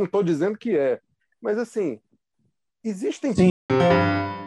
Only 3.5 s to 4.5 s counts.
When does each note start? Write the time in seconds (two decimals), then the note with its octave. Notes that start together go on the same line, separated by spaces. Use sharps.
3.70 C3
3.80 F3
3.90 G2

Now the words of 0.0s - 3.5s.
Não estou dizendo que é. Mas assim, Existem Sim.